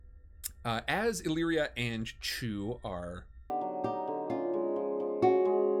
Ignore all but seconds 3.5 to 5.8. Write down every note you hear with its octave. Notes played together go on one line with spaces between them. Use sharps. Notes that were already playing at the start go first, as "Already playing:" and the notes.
Already playing: D3 B3 D#4 G4
F#3
D#4 G4
D3
C#4 F4
G#3
F3
F3
C#4 F#4
G#3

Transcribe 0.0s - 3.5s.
uh, as Illyria and Chu are